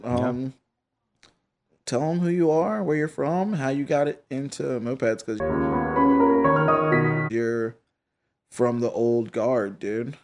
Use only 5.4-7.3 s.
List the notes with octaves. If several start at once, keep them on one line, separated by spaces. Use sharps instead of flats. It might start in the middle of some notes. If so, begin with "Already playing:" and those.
Already playing: D#2 C#5 C#6
C#2
B3
C#4 B4 B5
A#3 A#4 A#5
D#3 C#5 C#6
F6
D#3 D#5 D#6
B2 B6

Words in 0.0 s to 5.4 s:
Um, tell them who you are, where you're from, how you got it into mopeds, because